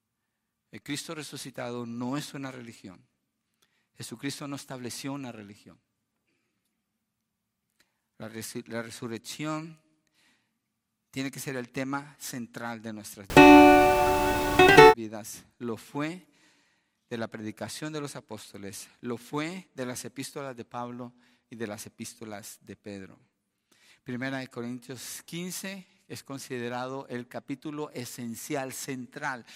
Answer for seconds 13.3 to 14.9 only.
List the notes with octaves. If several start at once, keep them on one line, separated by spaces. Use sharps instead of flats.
D4 F#4
F#4
G4
F#4 A4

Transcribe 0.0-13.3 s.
El Cristo resucitado no es una religión. Jesucristo no estableció una religión. La, resurrección tiene que ser el tema central de nuestras